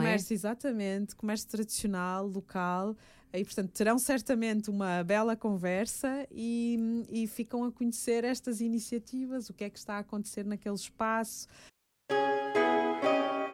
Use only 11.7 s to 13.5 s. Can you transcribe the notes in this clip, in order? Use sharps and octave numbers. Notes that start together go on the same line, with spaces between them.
C#4 G#4
B3 E4 G#4
C#4 G4 D#5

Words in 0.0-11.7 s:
Comércio, exatamente. Comércio tradicional, local. E, portanto, terão certamente uma bela conversa e, e ficam a conhecer estas iniciativas, o que é que está a acontecer naquele espaço.